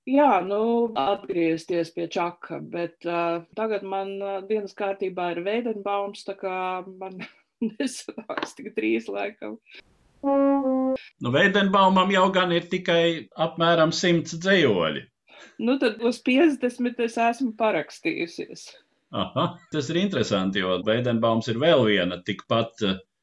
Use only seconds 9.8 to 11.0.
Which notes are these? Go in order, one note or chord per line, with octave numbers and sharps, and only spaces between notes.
C#4
C4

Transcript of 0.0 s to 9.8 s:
jā, nu, atgriezties pie čaka. Bet uh, tagad man dienas kārtībā ir Veidenbaums, tā kā man nesanāks tik drīz laikam.